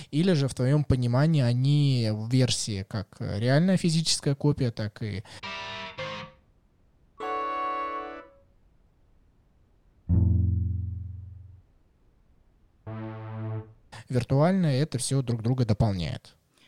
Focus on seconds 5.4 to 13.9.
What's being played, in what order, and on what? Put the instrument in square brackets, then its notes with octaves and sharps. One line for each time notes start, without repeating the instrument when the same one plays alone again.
[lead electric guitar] G3 [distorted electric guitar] A#4 E5
[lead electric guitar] G#2 [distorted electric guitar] D#3 [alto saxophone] C5
[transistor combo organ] D4 E4 B4 [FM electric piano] A4 F#5 [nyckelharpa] C#5 [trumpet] C#6
[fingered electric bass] F2 A2
[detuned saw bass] A2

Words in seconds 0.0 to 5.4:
или же в твоем понимании они в версии как реальная физическая копия, так и